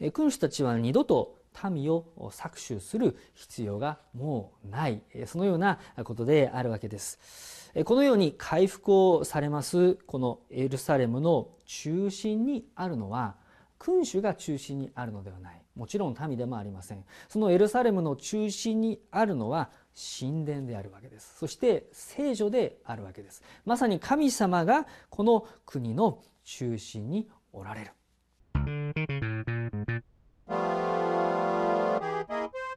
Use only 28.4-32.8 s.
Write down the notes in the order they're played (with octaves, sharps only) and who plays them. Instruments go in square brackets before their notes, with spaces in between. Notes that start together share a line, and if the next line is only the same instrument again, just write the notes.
[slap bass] C#2
D3
D#3
C#3
A2
A#2
G#2
A#2
[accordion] F3 G3 A3 B3 F4
E3 G4 G#4
A#3 E4 G#4 D#5
C5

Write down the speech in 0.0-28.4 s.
君主たちは二度と民を搾取する必要がもうない、そのようなことであるわけです。このように回復をされます、このエルサレムの中心にあるのは、君主が中心にあるのではない。もちろん民でもありません。そのエルサレムの中心にあるのは神殿であるわけです。そして聖女であるわけです。まさに神様がこの国の中心におられ